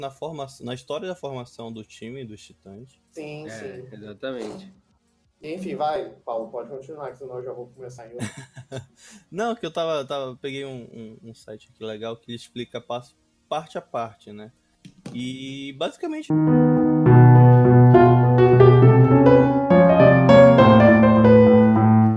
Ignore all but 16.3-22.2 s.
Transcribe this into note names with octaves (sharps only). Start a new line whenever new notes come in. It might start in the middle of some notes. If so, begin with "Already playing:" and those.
Already playing: D#3
B3
D#3
B2
B3
B2
B2 F4
B3
F#4
B2
G4
C3 A4
A4
C#4
B4
C#4
F3 C#5
D#5
C3 D5
A#3 C#5
A2 C5
D5
A2
C5
A2
B4
A2
A2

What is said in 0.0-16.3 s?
na, formação, na história da formação do time dos Titãs. Sim, É, sim. exatamente. Enfim, vai, Paulo, pode continuar, que senão eu já vou começar em outro. Não, que eu tava. tava peguei um, um, um site aqui legal que ele explica passo, parte a parte, né? E basicamente